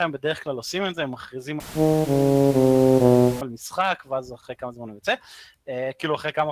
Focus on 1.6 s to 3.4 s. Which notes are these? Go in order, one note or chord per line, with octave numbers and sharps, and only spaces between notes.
D#3
C#3
C3
B2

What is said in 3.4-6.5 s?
על משחק, ואז אחרי כמה זמן הוא יוצא. אה, כאילו אחרי כמה,